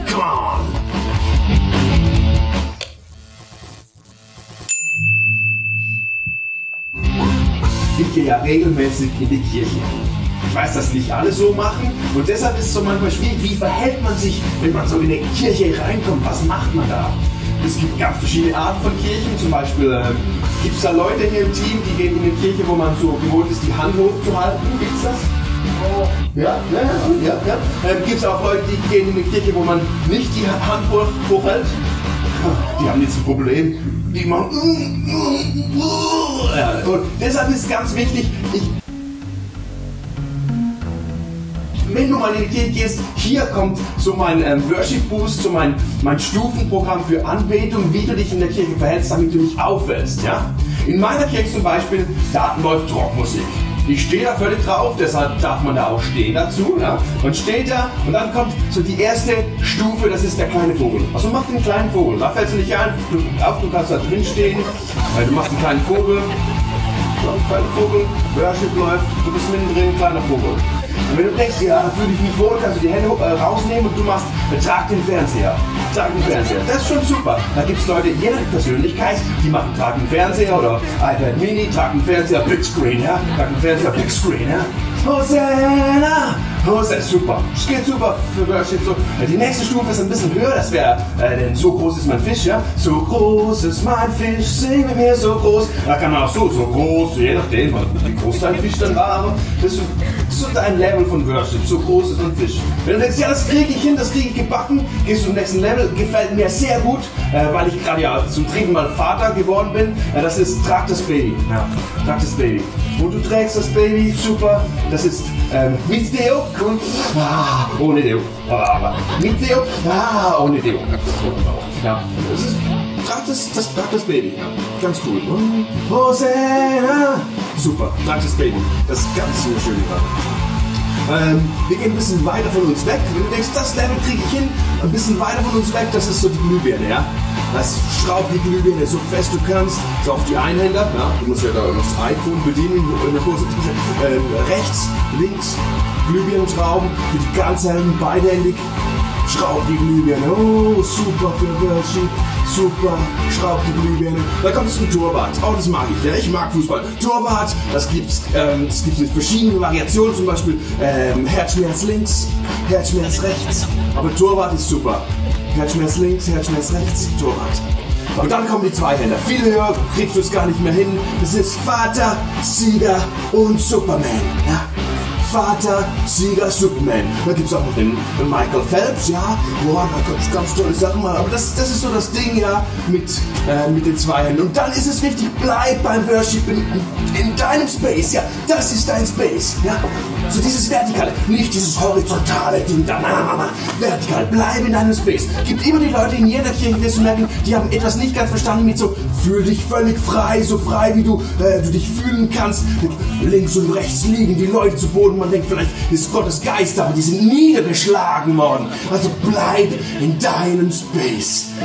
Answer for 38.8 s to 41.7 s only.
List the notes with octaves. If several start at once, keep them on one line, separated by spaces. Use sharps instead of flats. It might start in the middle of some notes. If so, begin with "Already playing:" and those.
C#4
G1
F#1
A1
C#3
A#3
E2
E3
D2